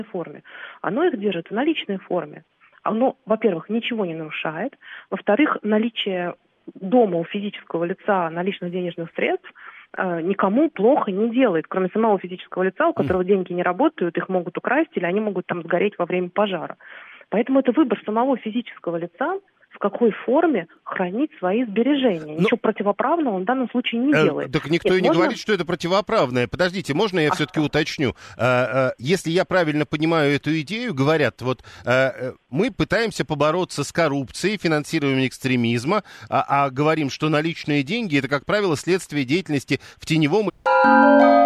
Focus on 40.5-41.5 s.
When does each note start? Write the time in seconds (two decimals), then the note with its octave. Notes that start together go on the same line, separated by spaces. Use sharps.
40.66 C5 G#5 A#5 B5 F6
40.84 A#3 C#4 G6
41.03 D5
41.20 F5 G5 D#6